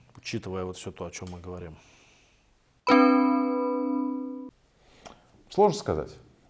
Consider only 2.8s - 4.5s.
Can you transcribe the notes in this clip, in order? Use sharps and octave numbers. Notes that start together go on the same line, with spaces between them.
C4 D4 B4 B5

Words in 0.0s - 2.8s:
учитывая вот все то, о чем мы говорим?